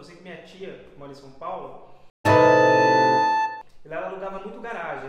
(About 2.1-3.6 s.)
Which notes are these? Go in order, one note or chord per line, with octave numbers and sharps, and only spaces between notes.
A2 C3 E3 D#4 B4 A5